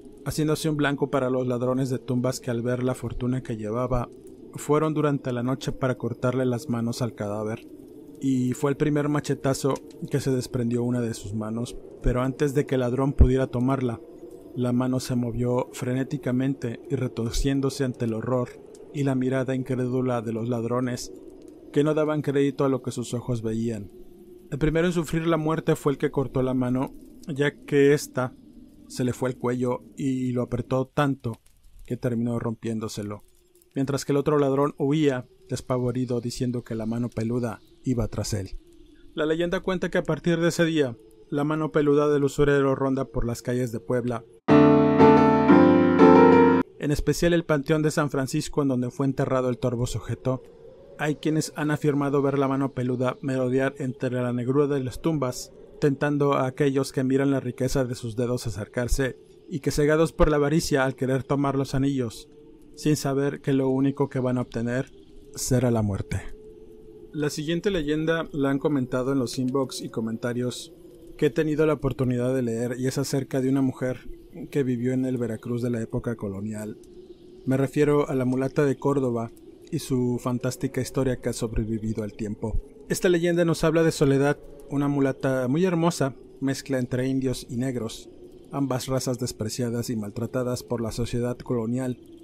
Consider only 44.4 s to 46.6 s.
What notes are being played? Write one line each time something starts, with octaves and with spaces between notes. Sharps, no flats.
F2 D3 A3 D4
F2 D3 A3 D4 A4
A4
G2 F3 C4
G2 F3 C4 A4
A#4
A#4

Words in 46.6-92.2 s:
en especial el Panteón de San Francisco en donde fue enterrado el torvo sujeto. Hay quienes han afirmado ver la mano peluda merodear entre la negrura de las tumbas tentando a aquellos que miran la riqueza de sus dedos acercarse, y que cegados por la avaricia al querer tomar los anillos, sin saber que lo único que van a obtener será la muerte. La siguiente leyenda la han comentado en los inbox y comentarios que he tenido la oportunidad de leer y es acerca de una mujer que vivió en el Veracruz de la época colonial. Me refiero a la mulata de Córdoba y su fantástica historia que ha sobrevivido al tiempo. Esta leyenda nos habla de Soledad, una mulata muy hermosa, mezcla entre indios y negros, ambas razas despreciadas y maltratadas por la sociedad colonial